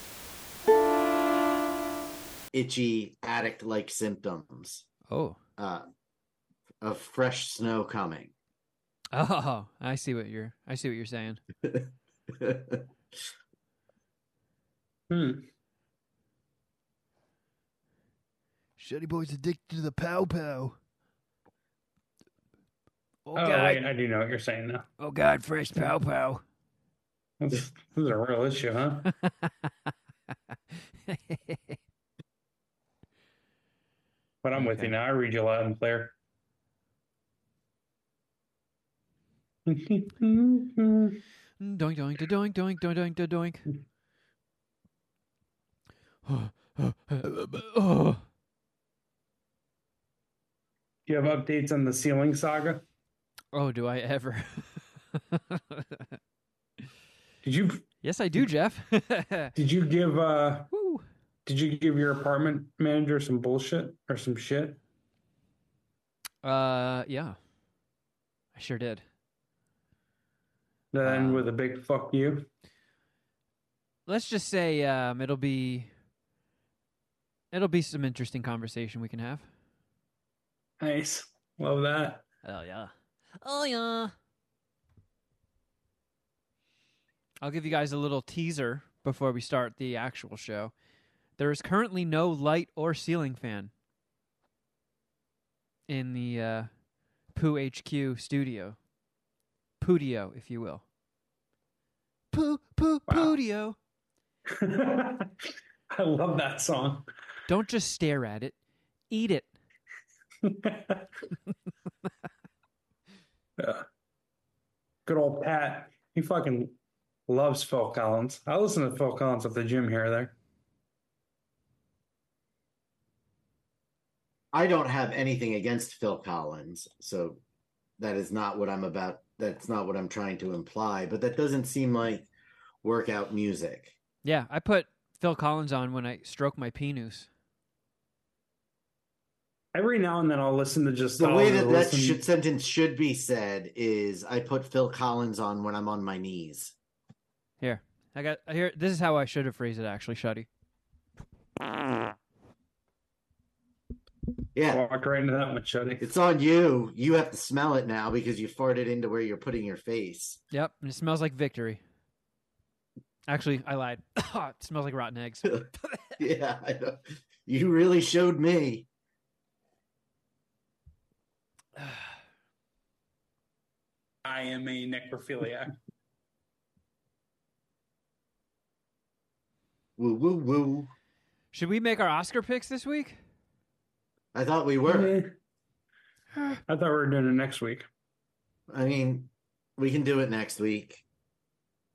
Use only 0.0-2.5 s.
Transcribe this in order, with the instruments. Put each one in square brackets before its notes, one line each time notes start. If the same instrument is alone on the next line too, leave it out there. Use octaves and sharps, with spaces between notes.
[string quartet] D4 E4 F4 [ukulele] A4